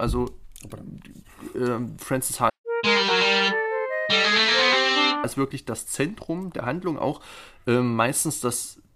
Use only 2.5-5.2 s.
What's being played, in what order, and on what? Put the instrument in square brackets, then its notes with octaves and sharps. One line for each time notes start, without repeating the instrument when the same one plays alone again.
[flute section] A#4
[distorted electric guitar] G#3 [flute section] A#4
[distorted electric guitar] G3
[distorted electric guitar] F#3 [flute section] A#4
[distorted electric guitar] G3
[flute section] D5
A4
C5
D#5
[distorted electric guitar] G3 [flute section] A4
[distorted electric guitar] G#3
[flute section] A4
[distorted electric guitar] A3
[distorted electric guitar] A#3 [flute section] C5
[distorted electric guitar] B3
[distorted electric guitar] C4 [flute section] G4
[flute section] D4